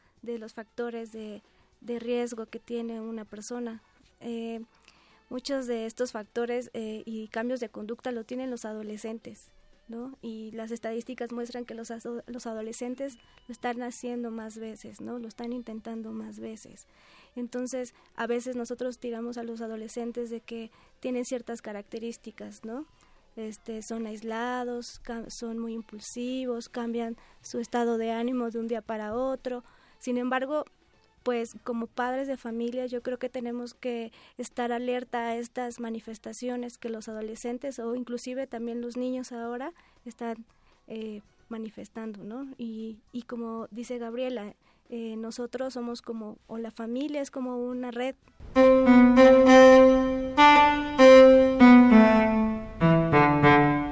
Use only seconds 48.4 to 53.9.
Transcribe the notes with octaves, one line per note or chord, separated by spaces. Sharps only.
C4
B3
C4
C4
D4
C4
B3
A3
E3
D3
D3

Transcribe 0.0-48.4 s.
De los factores de, de riesgo que tiene una persona. Eh, muchos de estos factores eh, y cambios de conducta lo tienen los adolescentes, ¿no? Y las estadísticas muestran que los, los adolescentes lo están haciendo más veces, ¿no? Lo están intentando más veces. Entonces, a veces nosotros tiramos a los adolescentes de que tienen ciertas características, ¿no? Este, son aislados, son muy impulsivos, cambian su estado de ánimo de un día para otro. Sin embargo, pues como padres de familia yo creo que tenemos que estar alerta a estas manifestaciones que los adolescentes o inclusive también los niños ahora están eh, manifestando, ¿no? Y, y como dice Gabriela, eh, nosotros somos como, o la familia es como una red